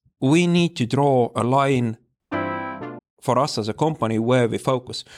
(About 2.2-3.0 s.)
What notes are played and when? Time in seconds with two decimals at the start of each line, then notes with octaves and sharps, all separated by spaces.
2.31 G2 E3 G3 C4 D4 E4 F4
2.81 B2 A3 D4 F4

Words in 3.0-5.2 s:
for us as a company where we focus.